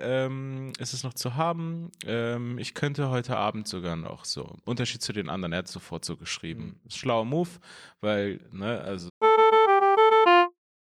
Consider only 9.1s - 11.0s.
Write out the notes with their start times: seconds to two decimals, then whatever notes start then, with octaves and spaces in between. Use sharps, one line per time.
9.22 A4
9.37 A4
9.52 A4
9.67 G4
9.81 G4
9.97 A4
10.11 A4
10.26 F4